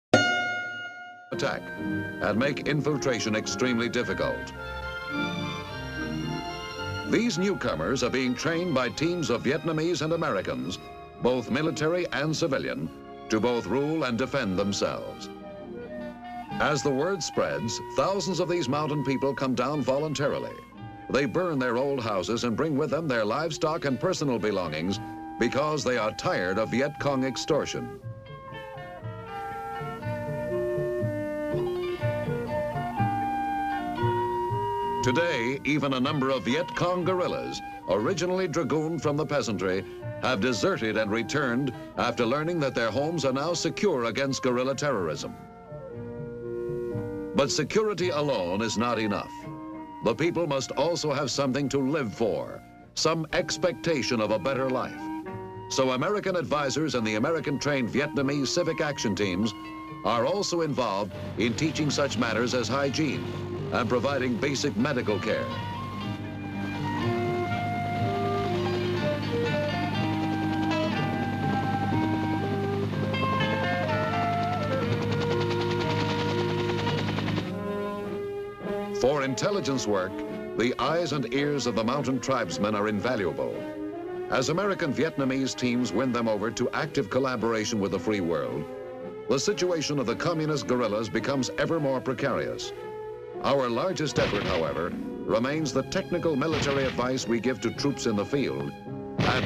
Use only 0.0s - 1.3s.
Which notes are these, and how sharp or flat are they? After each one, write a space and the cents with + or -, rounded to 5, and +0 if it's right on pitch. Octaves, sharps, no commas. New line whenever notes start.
F5 +45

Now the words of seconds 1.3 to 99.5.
attack and make infiltration extremely difficult. These newcomers are being trained by teams of Vietnamese and Americans both military and civilian, to both rule and defend themselves. As the word spreads, thousands of these mountain people come down voluntarily. They burn their old houses and bring with them their livestock and personal belongings because they are tired of Viet Cong extortion. Today, even a number of Viet Cong guerrillas, originally dragooned from the peasantry, have deserted and returned after learning that their homes are now secure against guerrilla terrorism. But security alone is not enough. The people must also have something to live for, some expectation of a better life. So American advisors and the American-trained Vietnamese civic action teams are also involved in teaching such matters as hygiene and providing basic medical care. Intelligence work, the eyes and ears of the mountain tribesmen are invaluable. As American Vietnamese teams win them over to active collaboration with the free world, the situation of the communist guerrillas becomes ever more precarious. Our largest effort, however, remains the technical military advice we give to troops in the field and